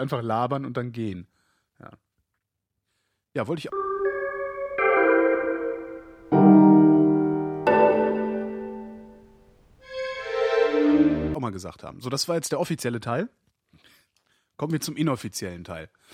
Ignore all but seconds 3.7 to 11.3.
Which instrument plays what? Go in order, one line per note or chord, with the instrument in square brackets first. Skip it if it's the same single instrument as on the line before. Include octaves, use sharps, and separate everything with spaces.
[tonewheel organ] G4
C#5
G4 A4 C5 F5 G5
E4 A#4 C5
[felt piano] D#3 G3 E5 [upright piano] A#4 F#5
[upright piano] A3 G4 [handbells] B4 D5 A5
[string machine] C5 G#6 C#7
A4 A#4 C5 E5 G5 A5
D4 D#4
D#2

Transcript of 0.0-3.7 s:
einfach labern und dann gehen. Ja. Ja, wollte ich